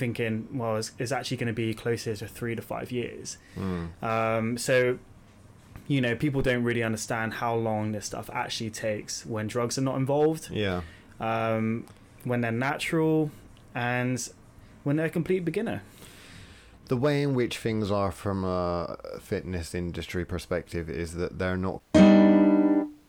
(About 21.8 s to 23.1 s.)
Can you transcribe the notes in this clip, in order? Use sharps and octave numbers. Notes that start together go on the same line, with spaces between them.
G3 B3 D4 D#4